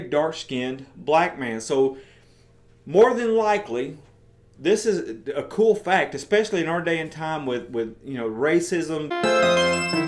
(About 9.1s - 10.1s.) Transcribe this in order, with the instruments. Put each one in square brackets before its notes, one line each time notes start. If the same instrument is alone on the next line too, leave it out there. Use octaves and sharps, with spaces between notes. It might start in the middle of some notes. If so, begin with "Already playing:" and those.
[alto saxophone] F4
[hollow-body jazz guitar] A3 G#4 [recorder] C5 [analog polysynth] E6
[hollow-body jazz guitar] F2 E5 [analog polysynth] D#6
[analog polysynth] C6
E7
[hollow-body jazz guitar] D#3 F3 [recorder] E4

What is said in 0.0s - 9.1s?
dark skinned black man. So more than likely, this is a cool fact, especially in our day and time with, with you know racism